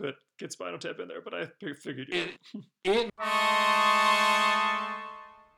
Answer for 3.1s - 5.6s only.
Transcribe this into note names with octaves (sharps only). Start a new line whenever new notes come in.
G#3 A3 D#5 A5 C6 C#6